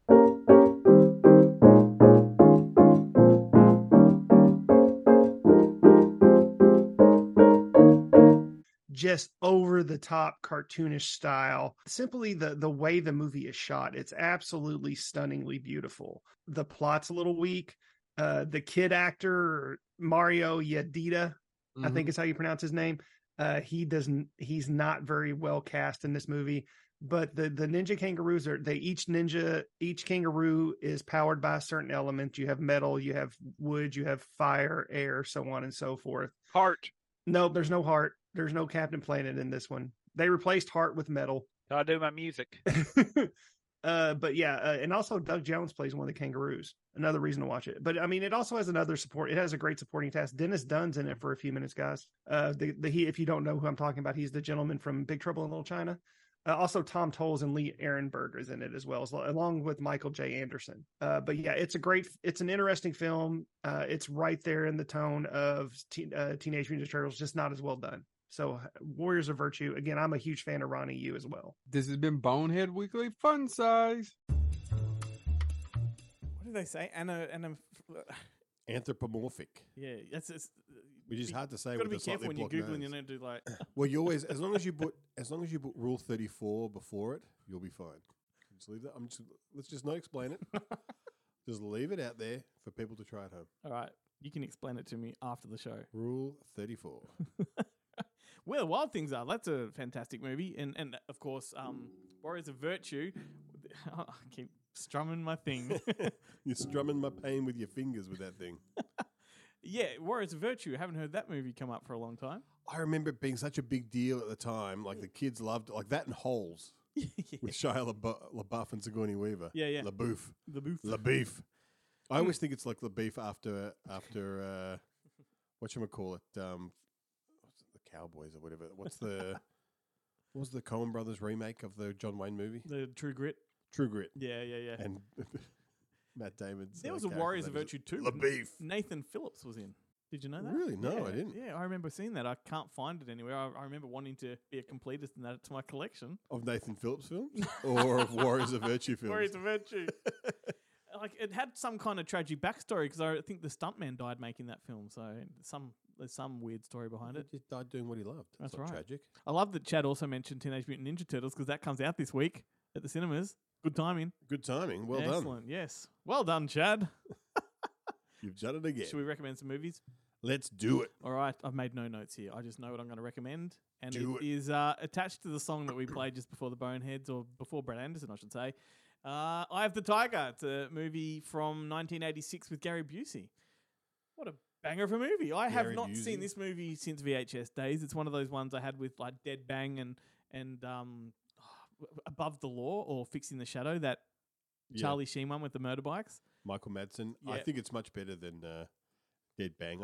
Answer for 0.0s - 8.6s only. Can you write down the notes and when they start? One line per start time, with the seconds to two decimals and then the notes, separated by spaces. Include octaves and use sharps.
0.09 A#3 C#4 G4 A#4
0.47 A#3 C#4 G4 A#4
0.85 D#3 G3 C4 G4
1.24 D#3 G3 C4 G4
1.62 A#2 G#3 D#4 G#4 C#5
2.00 A#2 G#3 D#4 G#4 C#5
2.39 D#3 G#3 C#4 F4 G#4
2.77 D#3 G#3 C#4 F4 G#4
3.15 A#2 F3 G#3 C4
3.53 A#2 F3 G#3 C4
3.91 D#3 G3 A#3 C#4
4.30 D#3 G3 A#3 C#4
4.69 A#3 C#4 G#4 C5
5.06 A#3 C#4 G#4 C5
5.44 F3 G#3 D#4 G4 A#4
5.83 F3 G#3 D#4 G4 A#4
6.21 F3 G#3 C4 G4
6.60 F3 G#3 C4 G4
6.99 G#3 D#4 A#4 C#5
7.36 G#3 D#4 A#4 C#5
7.74 D#3 A#3 D#4 A#4 C#5
8.13 D#3 A#3 D#4 A#4 C#5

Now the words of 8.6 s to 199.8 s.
just over the top cartoonish style. Simply the the way the movie is shot, it's absolutely stunningly beautiful. The plot's a little weak. Uh, the kid actor Mario Yedidia, I think is how you pronounce his name. Uh, he doesn't. He's not very well cast in this movie. But the the ninja kangaroos are they each ninja each kangaroo is powered by a certain element. You have metal, you have wood, you have fire, air, so on and so forth. Heart. No, there's no heart. There's no Captain Planet in this one. They replaced heart with metal. I do my music. uh, but yeah, uh, and also Doug Jones plays one of the kangaroos. Another reason to watch it. But I mean, it also has another support. It has a great supporting cast. Dennis Dun's in it for a few minutes, guys. Uh, the, the he, if you don't know who I'm talking about, he's the gentleman from Big Trouble in Little China. Uh, also, Tom Tolles and Lee Arenberg is in it as well, as, along with Michael J. Anderson. Uh, but yeah, it's a great, it's an interesting film. Uh, it's right there in the tone of teen, uh, Teenage Mutant Ninja Turtles, just not as well done. So, Warriors of Virtue. Again, I'm a huge fan of Ronnie Yu as well. This has been Bonehead Weekly Fun Size. What did they say? Anna, Anna. Anthropomorphic. Yeah, that's it's, Which is hard to say You've got to with be a careful when you're blocked googling. You nose. know, do like. Well, you always as long as you put as long as you put Rule Thirty Four before it, you'll be fine. Just leave that. I'm just let's just not explain it. just leave it out there for people to try at home. All right, you can explain it to me after the show. Rule Thirty Four. Where the Wild Things Are. That's a fantastic movie, and and of course, um, Warriors of Virtue. I keep strumming my thing. You're strumming my pain with your fingers with that thing. yeah, Warriors of Virtue. I Haven't heard that movie come up for a long time. I remember it being such a big deal at the time. Like the kids loved like that and Holes with Shia LaBeouf, LaBeouf and Sigourney Weaver. Yeah, yeah. LaBeouf. LaBeouf. LaBeouf. I always think it's like LaBeouf after after uh, what you call it? Um, what's it, the Cowboys or whatever. What's the what was the Coen Brothers remake of the John Wayne movie? The True Grit. True Grit. Yeah, yeah, yeah. And Matt Damon's. There uh, was a Warriors of Virtue too. LaBeouf. Nathan Phillips was in. Did you know that? Really? No, I didn't. Yeah, I remember seeing that. I can't find it anywhere. I, I remember wanting to be a completist and add it to my collection. Of Nathan Phillips films or of Warriors of Virtue films? Warriors of Virtue. like it had some kind of tragic backstory because I think the stuntman died making that film. So some there's some weird story behind it. He just died doing what he loved. That's That's right. tragic. I love that Chad also mentioned Teenage Mutant Ninja Turtles because that comes out this week at the cinemas. Good timing. Good timing. Well done. Excellent. Yes. Well done, Chad. You've done it again. Should we recommend some movies? Let's do it. All right, I've made no notes here. I just know what I'm going to recommend, and Do it it. is uh, attached to the song that we played just before the Boneheads, or before Brad Anderson, I should say. Uh, Eye of the Tiger. It's a movie from 1986 with Gary Busey. What a banger of a movie! I have not seen this movie since VHS days. It's one of those ones I had with like Dead Bang and and um, Above the Law or Fixing the Shadow. That Yeah. Charlie Sheen one with the motorbikes. Michael Madsen. I think it's much better than uh, Dead Bang.